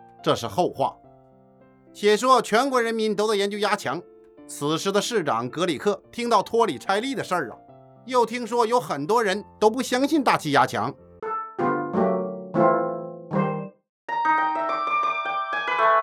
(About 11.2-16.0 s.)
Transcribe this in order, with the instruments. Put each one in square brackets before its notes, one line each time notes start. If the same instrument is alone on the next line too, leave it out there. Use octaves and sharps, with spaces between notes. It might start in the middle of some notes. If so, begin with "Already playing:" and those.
[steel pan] A4
D3 B3 F4 G4
F#3 A3 A#3 G4
E3 A3 C4 E4 F4
D#3 G3 C5
[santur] A#5
D#4
G5
E5
D6
D6
D6
G5
G#5
B4
A3